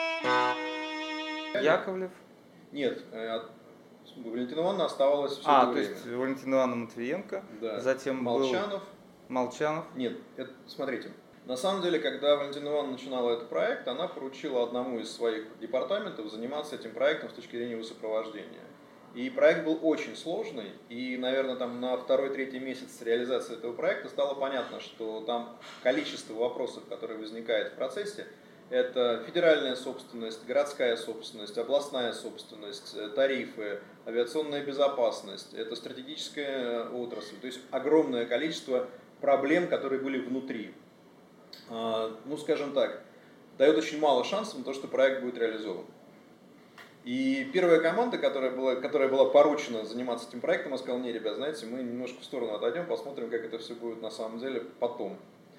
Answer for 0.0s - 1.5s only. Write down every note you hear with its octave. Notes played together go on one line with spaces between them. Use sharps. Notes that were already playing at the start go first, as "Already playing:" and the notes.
Already playing: E4
B2 D#4